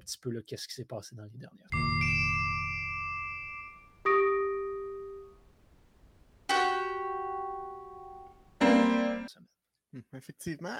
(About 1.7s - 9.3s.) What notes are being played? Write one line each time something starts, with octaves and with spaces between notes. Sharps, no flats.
F1 A#2 D#3 D6 C7
D7 E7
G4 C#6 D#6 A#6 D7
F#4 G4
G3 A#3 C4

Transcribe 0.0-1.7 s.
petit peu qu'est-ce qui s'est passé dans les dernières